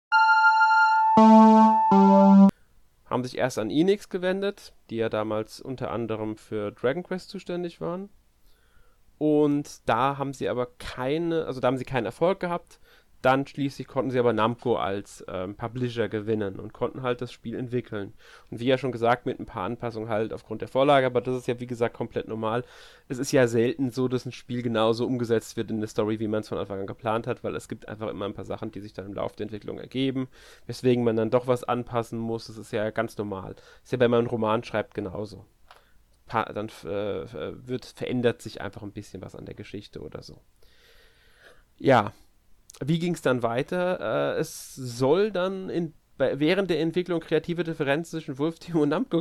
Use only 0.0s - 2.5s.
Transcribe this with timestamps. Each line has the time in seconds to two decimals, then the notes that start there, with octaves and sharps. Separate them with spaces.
0.12 A5 F6
1.17 A3
1.91 G3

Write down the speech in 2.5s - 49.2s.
Haben sich erst an Enix gewendet, die ja damals unter anderem für Dragon Quest zuständig waren. Und da haben sie aber keine, also da haben sie keinen Erfolg gehabt dann schließlich konnten sie aber Namco als ähm, Publisher gewinnen und konnten halt das Spiel entwickeln. Und wie ja schon gesagt, mit ein paar Anpassungen halt aufgrund der Vorlage, aber das ist ja wie gesagt komplett normal. Es ist ja selten so, dass ein Spiel genauso umgesetzt wird in der Story, wie man es von Anfang an geplant hat, weil es gibt einfach immer ein paar Sachen, die sich dann im Laufe der Entwicklung ergeben, weswegen man dann doch was anpassen muss. Das ist ja ganz normal. Ist ja, wenn man einen Roman schreibt, genauso. Pa dann äh, wird, verändert sich einfach ein bisschen was an der Geschichte oder so. Ja, wie ging es dann weiter? Äh, es soll dann in, bei, während der Entwicklung kreative Differenzen zwischen Wolf-Team und Namco